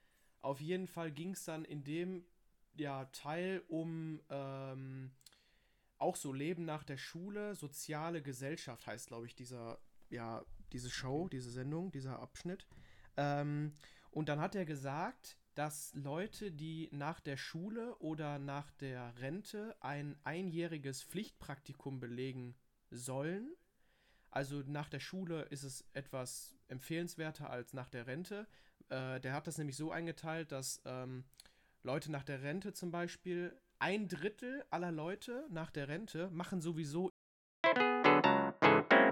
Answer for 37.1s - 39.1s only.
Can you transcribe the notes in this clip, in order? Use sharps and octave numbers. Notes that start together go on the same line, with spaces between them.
E4 C5
B3 G#4
D3 F#3 B3 G#4 A4 B4
C#2 F#3 A5 A#5
C#2 G#2 E3 G#4 A4 G#5
F#3 G#3 A#3 C4 C#4 E4